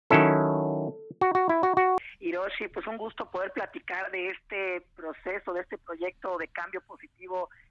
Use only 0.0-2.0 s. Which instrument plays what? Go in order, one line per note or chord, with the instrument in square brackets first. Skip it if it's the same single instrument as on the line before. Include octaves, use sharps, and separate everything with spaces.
[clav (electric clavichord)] D#3 F#3 C#4 E4 A4
F#4
F#4
E4
F#4
F#4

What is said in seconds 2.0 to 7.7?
Hiroshi. Pues un gusto poder platicar de este proceso, de este proyecto de cambio positivo